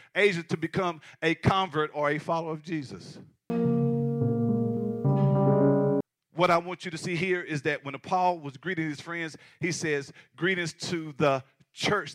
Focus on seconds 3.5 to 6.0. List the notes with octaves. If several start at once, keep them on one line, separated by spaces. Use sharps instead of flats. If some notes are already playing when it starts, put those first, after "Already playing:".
Already playing: F3 A#3
C#3
C#3
A#2 A#3
G#3
G#3
C#3 G3
C#3 G3
G#3
C#4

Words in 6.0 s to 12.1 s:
What I want you to see here is that when Paul was greeting his friends, he says, Greetings to the church